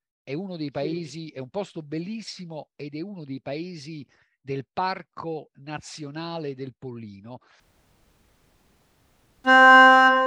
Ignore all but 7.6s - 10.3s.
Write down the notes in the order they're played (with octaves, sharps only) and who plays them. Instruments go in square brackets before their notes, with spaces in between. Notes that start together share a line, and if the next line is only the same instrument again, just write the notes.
[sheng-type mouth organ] C4